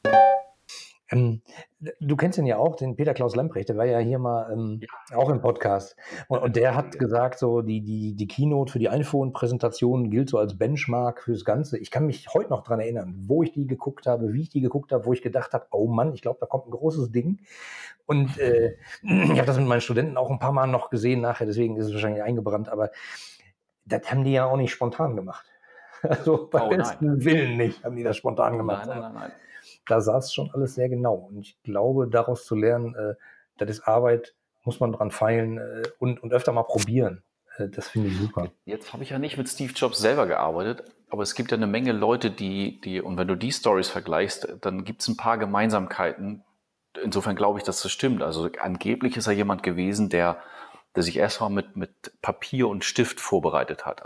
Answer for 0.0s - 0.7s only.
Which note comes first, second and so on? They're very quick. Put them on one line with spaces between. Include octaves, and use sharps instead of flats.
C#5 D5 G5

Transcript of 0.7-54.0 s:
Ähm, du kennst ihn ja auch, den Peter Klaus Lemprecht, der war ja hier mal ähm, ja. auch im Podcast. Und, und, der hat gesagt, so die, die, die Keynote für die iPhone-Präsentation gilt so als Benchmark fürs Ganze. Ich kann mich heute noch dran erinnern, wo ich die geguckt habe, wie ich die geguckt habe, wo ich gedacht habe, oh Mann, ich glaube, da kommt ein großes Ding. Und äh, ich habe das mit meinen Studenten auch ein paar Mal noch gesehen nachher, deswegen ist es wahrscheinlich eingebrannt, aber das haben die ja auch nicht spontan gemacht. Also bei oh, besten Willen nicht haben die das spontan gemacht. Nein, nein, nein, nein da saß schon alles sehr genau. Und ich glaube, daraus zu lernen, äh, das ist Arbeit, muss man dran feilen äh, und, und öfter mal probieren. Äh, das finde ich super. Jetzt habe ich ja nicht mit Steve Jobs selber gearbeitet, aber es gibt ja eine Menge Leute, die, die, und wenn du die Stories vergleichst, dann gibt es ein paar Gemeinsamkeiten. Insofern glaube ich, dass das stimmt. Also angeblich ist er jemand gewesen, der der sich erstmal mit, mit Papier und Stift vorbereitet hat.